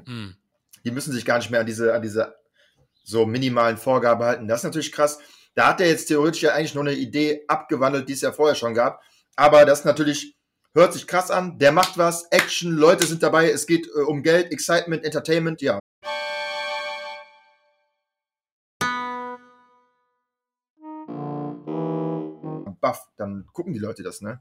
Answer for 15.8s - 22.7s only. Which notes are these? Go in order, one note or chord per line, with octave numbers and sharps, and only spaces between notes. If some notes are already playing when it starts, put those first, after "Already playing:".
D5 G5 A5 C#6
B3
D#4
A#1 D3
D#2 E3
F#1 D#3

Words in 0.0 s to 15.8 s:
Mhm. Die müssen sich gar nicht mehr an diese, an diese so minimalen Vorgaben halten. Das ist natürlich krass. Da hat er jetzt theoretisch ja eigentlich nur eine Idee abgewandelt, die es ja vorher schon gab. Aber das natürlich, hört sich krass an. Der macht was, Action, Leute sind dabei, es geht äh, um Geld, Excitement, Entertainment, ja,